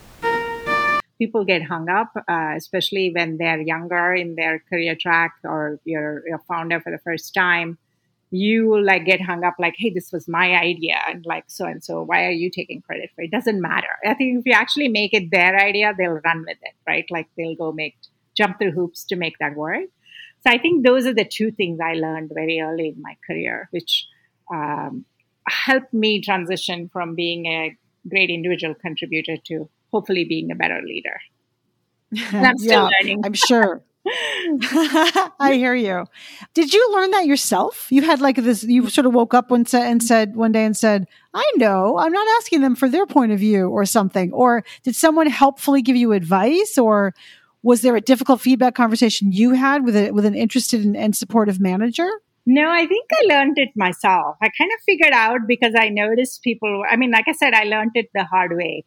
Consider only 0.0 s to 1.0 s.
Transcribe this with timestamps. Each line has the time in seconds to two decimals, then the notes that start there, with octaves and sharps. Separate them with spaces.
0.23 A#4
0.68 D5